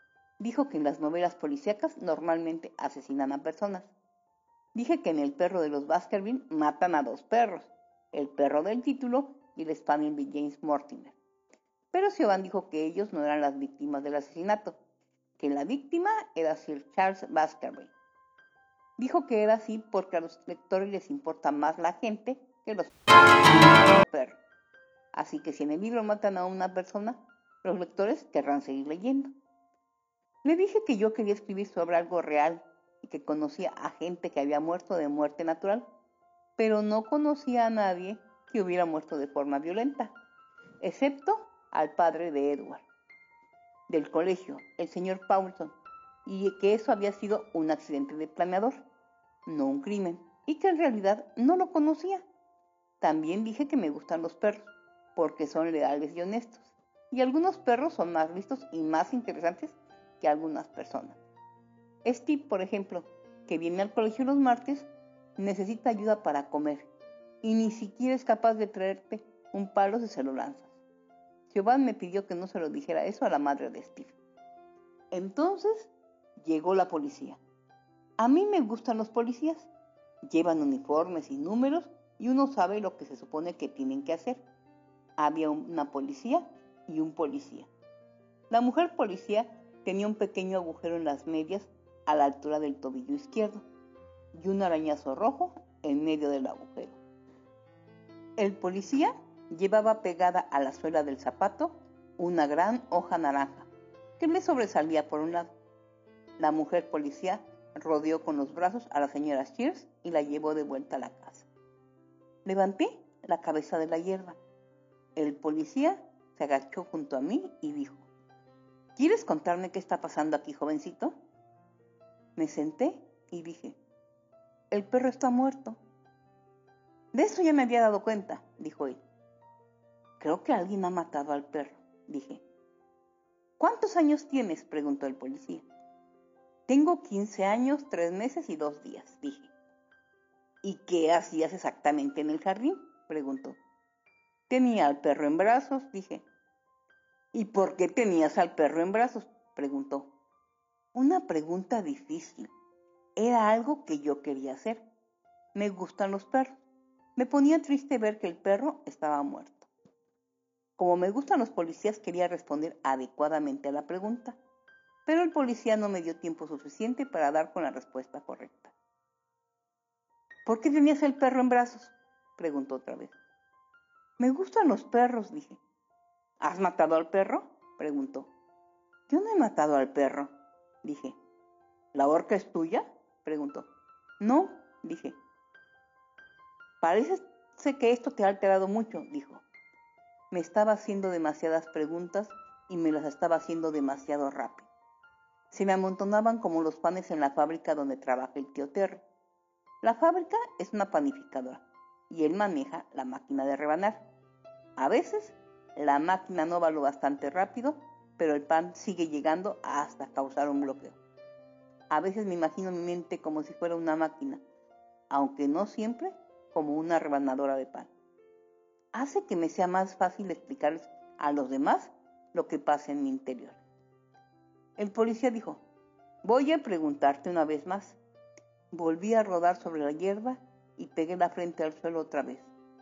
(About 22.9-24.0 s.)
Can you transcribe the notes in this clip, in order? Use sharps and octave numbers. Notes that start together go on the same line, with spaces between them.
C#4 F4 A4 C5 D#5
G#4 A4 E5
D#3 A3 B3 E4 G5 A#5
G3 D4 F4 C#5 E5 F#5
A4 G5
F3 G3 A3